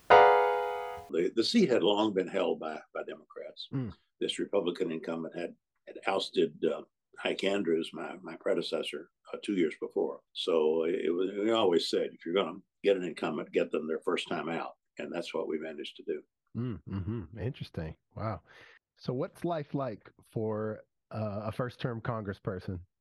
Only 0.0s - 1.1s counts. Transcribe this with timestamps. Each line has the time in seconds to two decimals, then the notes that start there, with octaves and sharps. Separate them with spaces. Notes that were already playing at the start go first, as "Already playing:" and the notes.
0.10 G#4 B4 D5 F5 F#5 A#5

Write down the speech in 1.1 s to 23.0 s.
The, the seat had long been held by, by Democrats. Mm. This Republican incumbent had, had ousted uh, Ike Andrews, my, my predecessor, uh, two years before. So it was, we always said, if you're going to get an incumbent, get them their first time out. And that's what we managed to do. Mm, mm-hmm. Interesting. Wow. So, what's life like for uh, a first-term Congressperson